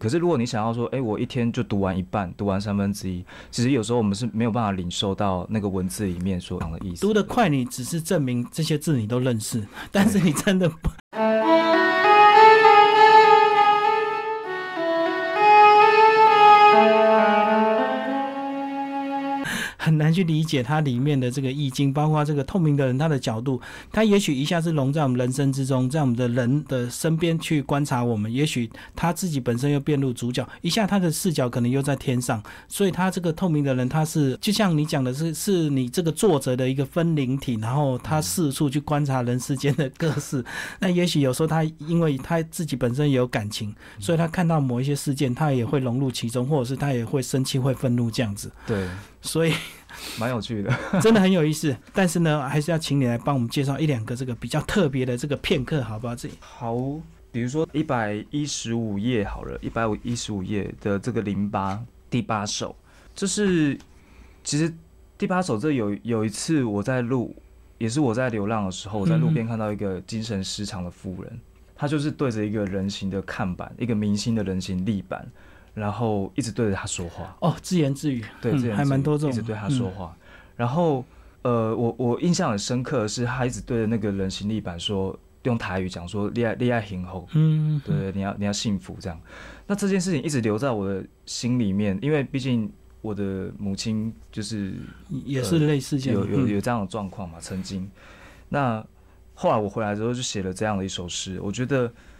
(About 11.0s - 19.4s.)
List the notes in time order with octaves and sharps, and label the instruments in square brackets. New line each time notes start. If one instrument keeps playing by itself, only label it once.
[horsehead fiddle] A3
E4
F#4
G#4
A4
G#4
A4
G#4
G#4
A4
F#4
E4
F#4
G#4
A4
G#4
A3
G#3
A3
C4
C#4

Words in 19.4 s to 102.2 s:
很难去理解它里面的这个意境，包括这个透明的人他的角度，他也许一下是融在我们人生之中，在我们的人的身边去观察我们，也许他自己本身又变入主角，一下他的视角可能又在天上，所以他这个透明的人，他是就像你讲的是，是你这个作者的一个。分灵体，然后他四处去观察人世间的各事。那也许有时候他因为他自己本身也有感情，所以他看到某一些事件，他也会融入其中，或者是他也会生气、会愤怒这样子。对，所以蛮有趣的， 真的很有意思。但是呢，还是要请你来帮我们介绍一两个这个比较特别的这个片刻，好不好？这好，比如说一百一十五页好了，一百五一十五页的这个淋巴第八首，这是其实。第八首，这有有一次我在路，也是我在流浪的时候，我在路边看到一个精神失常的妇人，她就是对着一个人形的看板，一个明星的人形立板，然后一直对着他说话。哦，自言自语，对，自言还蛮多这种，一直对他说话。然后，呃，我我印象很深刻的是，他一直对着那个人形立板说：“用台语讲说恋爱恋爱很后，嗯，对对，你要你要幸福这样。那这件事情一直留在我的心里面，因为毕竟我的母亲就是也是类似这样，有有嗯有这样的状况嘛，曾经。那后来我回来之后就写了这样的一首诗，我觉得